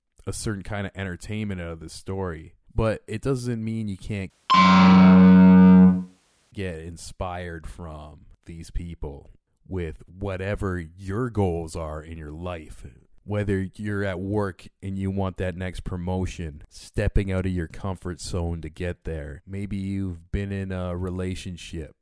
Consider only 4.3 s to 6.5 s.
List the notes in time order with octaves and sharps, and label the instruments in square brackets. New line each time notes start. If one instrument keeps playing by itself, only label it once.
[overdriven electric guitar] F#2 C6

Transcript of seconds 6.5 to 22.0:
get inspired from these people with whatever your goals are in your life. Whether you're at work and you want that next promotion, stepping out of your comfort zone to get there. Maybe you've been in a relationship.